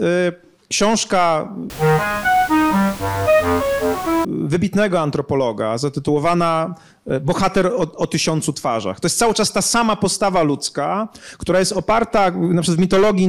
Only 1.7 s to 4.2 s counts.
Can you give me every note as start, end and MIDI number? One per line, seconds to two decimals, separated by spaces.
1.80 1.95 51
1.98 2.16 56
2.23 2.43 78
2.49 2.70 63
2.72 2.88 55
2.98 3.22 43
3.26 3.37 75
3.42 3.56 41
3.60 3.80 73
3.80 3.92 41
3.93 4.02 66
4.06 4.21 64